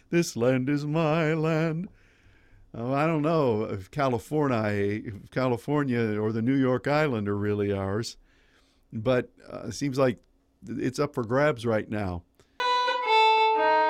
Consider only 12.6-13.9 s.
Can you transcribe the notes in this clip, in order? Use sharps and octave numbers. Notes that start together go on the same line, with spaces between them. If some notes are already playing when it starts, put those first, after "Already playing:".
Already playing: B4
A4
D#4